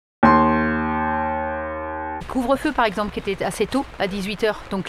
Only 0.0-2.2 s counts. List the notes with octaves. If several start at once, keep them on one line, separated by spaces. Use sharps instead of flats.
D#2 C6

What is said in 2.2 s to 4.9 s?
couvre-feux par exemple qui étaient assez tôt à 18h. Donc